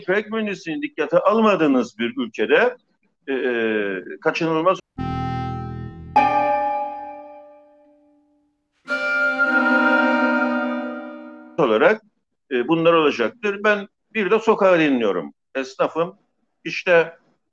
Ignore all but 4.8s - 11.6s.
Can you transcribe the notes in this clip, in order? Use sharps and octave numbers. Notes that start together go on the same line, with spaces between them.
E1 C4
D4 D5 G5 G#5
C4 D5 F6
B3 D#4 D5